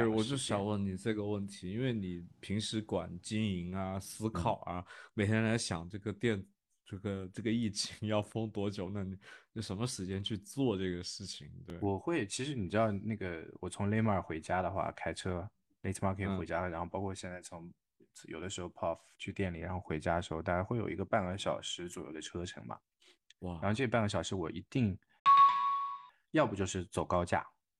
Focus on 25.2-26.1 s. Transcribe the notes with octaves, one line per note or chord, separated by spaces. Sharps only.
C#6
C#6
B5